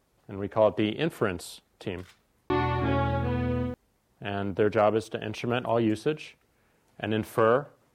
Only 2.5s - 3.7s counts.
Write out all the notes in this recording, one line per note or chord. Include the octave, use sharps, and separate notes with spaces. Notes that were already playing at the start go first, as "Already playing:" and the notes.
Already playing: E2 B2 A3 D4 E4 F#4
E2 B2 A3 C#4 E4
B3